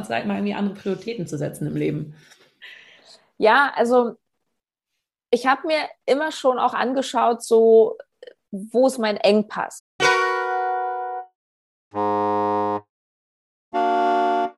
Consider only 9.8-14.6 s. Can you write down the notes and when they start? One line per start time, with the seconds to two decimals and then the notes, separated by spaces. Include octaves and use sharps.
10.00 F#4 A#4 B4
11.94 G#2
13.74 A#3 D4 F#4 F5